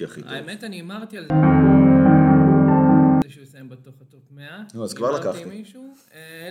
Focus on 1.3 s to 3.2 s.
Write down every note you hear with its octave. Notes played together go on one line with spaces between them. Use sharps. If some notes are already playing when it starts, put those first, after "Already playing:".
Already playing: D#3 C4 F5
F2
G3
C4
D#3
F2
G3
C4 A5
D#3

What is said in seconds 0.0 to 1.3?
הכי טוב. האמת, אני הימרתי על